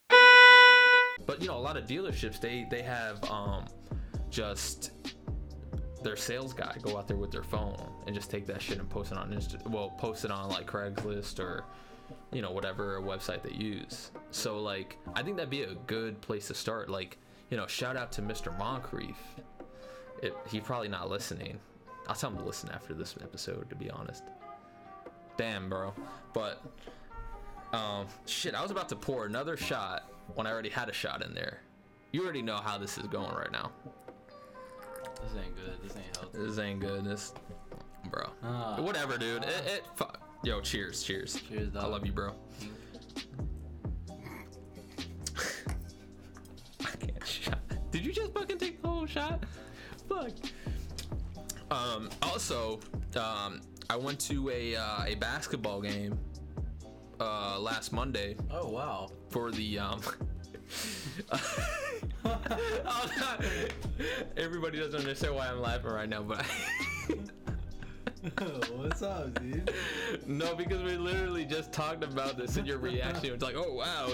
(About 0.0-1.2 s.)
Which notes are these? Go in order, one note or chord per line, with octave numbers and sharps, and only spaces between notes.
B4